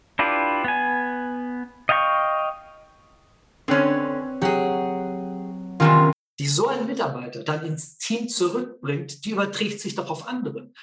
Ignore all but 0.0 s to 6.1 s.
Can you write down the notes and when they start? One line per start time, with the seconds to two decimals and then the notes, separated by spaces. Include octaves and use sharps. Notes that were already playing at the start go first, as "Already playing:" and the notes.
0.19 D4 E4 F4 G4 B4
0.64 B3 G#5
1.89 D#5 F5 G5 A5 C#6
3.68 D3 C4 C#4 B4 C#5
4.42 F#3 G4 G#4 F#5
5.80 E2 C3 D#3 C#4 F4 A#4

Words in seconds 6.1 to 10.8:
die so ein Mitarbeiter dann ins Team zurückbringt, die überträgt sich doch auf andere.